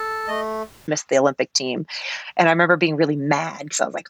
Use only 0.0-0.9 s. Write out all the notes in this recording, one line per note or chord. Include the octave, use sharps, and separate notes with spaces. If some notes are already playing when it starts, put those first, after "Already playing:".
Already playing: A4 A5
A3 D#5